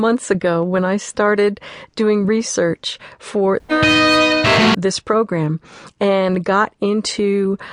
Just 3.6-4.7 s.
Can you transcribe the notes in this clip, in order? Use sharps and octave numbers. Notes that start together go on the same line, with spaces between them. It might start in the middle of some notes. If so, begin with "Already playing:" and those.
B3 D#4
D#5
C3 A#3 C#5 E5
A3 A#3 F#4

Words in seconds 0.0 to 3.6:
months ago when I started doing research for